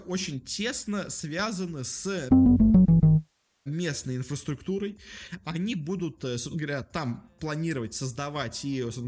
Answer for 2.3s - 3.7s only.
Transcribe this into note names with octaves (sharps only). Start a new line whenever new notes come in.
F#2 C4
G1 B3
G1 A3
G1 F#3
G1 E3
G1 D#3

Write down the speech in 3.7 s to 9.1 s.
местной инфраструктурой, они будут, э, собственно говоря, там планировать, создавать и, собственно